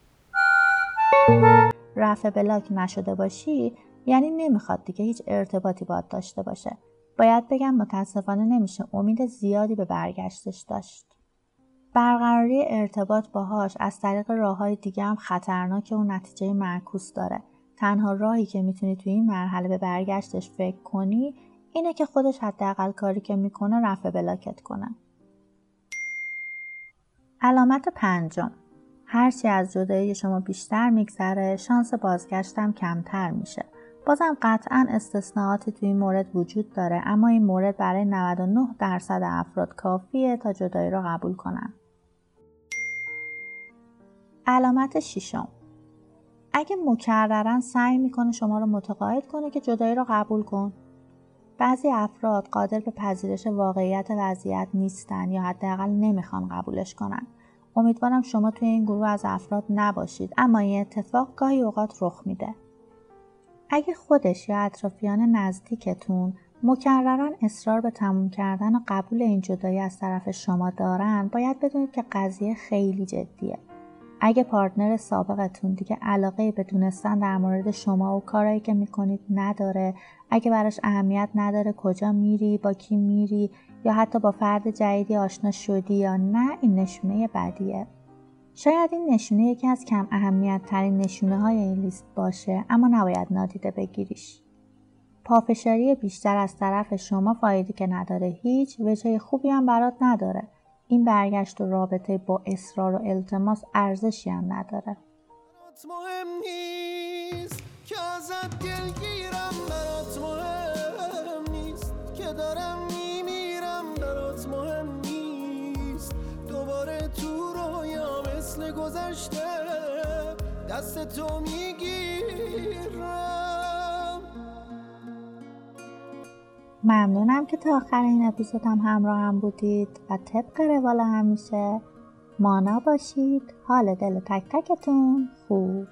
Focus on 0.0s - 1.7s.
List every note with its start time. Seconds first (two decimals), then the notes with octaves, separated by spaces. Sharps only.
0.34 G5 F6 F#6
0.96 A5
1.13 C#5
1.28 A#2
1.41 A4 A#4 A5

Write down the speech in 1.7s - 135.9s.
رفع بلاک نشده باشی یعنی نمی‌خواد دیگه هیچ ارتباطی باید داشته باشه. باید بگم متاسفانه نمیشه امید زیادی به برگشتش داشت. برقراری ارتباط باهاش از طریق راه های دیگه هم خطرناک و نتیجه معکوس داره. تنها راهی که می‌تونی توی این مرحله به برگشتش فکر کنی اینه که خودش حداقل کاری که می‌کنه رفع بلاکت کنه. علامت پنجم هرچی از جدایی شما بیشتر میگذره شانس بازگشتم کمتر میشه. بازم قطعا استثناءاتی توی این مورد وجود داره اما این مورد برای 99 درصد افراد کافیه تا جدایی را قبول کنن. علامت ششم اگه مکررن سعی می‌کنه شما رو متقاعد کنه که جدایی را قبول کن. بعضی افراد قادر به پذیرش واقعیت وضعیت نیستن یا حداقل نمی‌خوان قبولش کنن. امیدوارم شما توی این گروه از افراد نباشید اما این اتفاق گاهی اوقات رخ میده. اگه خودش یا اطرافیان نزدیکتون مکررا اصرار به تموم کردن و قبول این جدایی از طرف شما دارن باید بدونید که قضیه خیلی جدیه. اگه پارتنر سابقتون دیگه علاقه به دونستن در مورد شما و کارهایی که می‌کنید نداره اگه براش اهمیت نداره کجا میری با کی میری یا حتی با فرد جدیدی آشنا شدی یا نه این نشونه بدیه. شاید این نشونه یکی از کم اهمیت ترین نشونه های این لیست باشه اما نباید نادیده بگیریش. پافشاری بیشتر از طرف شما فایده که نداره هیچ وجه خوبی هم برات نداره. این برگشت و رابطه با اصرار و التماس ارزشی هم نداره. مهم نیست که ازت دلگیرم برات مهم نیست که دارم میمیرم. برات مهم نیست دوباره تو رویا مثل گذشته دست تو می‌گیرم. ممنونم که تا آخر این اپیزود هم همراه هم بودید و طبق روال همیشه مانا باشید. حال دل تک تکتون خوب.